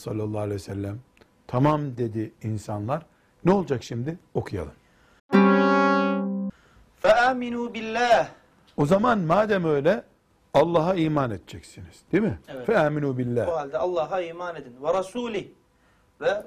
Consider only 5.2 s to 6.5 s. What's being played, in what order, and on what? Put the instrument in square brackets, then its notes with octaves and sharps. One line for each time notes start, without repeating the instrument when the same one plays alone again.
[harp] G3 C4 G4 [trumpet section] C#4